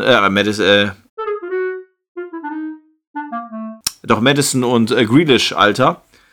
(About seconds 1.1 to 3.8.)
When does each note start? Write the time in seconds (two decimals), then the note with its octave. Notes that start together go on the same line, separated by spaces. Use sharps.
1.18 A4
1.26 G#4
1.42 F4
1.50 F#4
2.17 F4
2.33 E4
2.43 D4
2.50 D#4
3.16 D4
3.32 A#3
3.48 A3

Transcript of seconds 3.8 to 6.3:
doch Madison und äh, Grealish Alter.